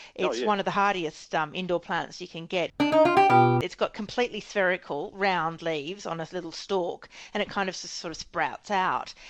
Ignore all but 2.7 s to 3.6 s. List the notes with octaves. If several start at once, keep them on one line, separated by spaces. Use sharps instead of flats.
D4
D#4
F4
G4
B2 B3 F4 G4